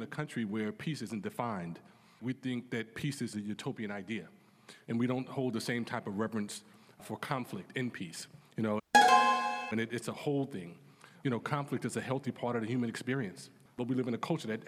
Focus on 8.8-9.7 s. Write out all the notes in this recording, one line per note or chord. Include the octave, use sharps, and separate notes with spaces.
G#5
F#5
C5